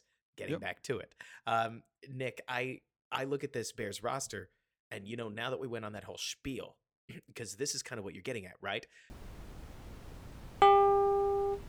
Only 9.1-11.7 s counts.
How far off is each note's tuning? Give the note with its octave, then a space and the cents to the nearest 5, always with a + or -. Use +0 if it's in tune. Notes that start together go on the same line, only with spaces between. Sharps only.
G4 +30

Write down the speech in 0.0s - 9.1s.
Yep getting yep. back to it. Um, Nick, I I look at this Bears roster, and you know, now that we went on that whole spiel, because this is kind of what you're getting at, right?